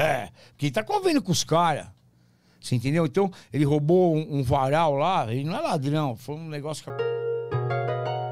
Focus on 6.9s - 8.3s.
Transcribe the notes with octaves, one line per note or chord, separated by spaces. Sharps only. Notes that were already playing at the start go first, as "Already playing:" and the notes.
Already playing: B2 G#4 C#5 F5
A#4
B2 G#4
C#5 F5
B4 D#5
F#5 A#5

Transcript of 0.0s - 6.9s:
É, porque ele tá convendo com os caras. Você entendeu? Então, ele roubou um, um varal lá, ele não é ladrão, foi um negócio que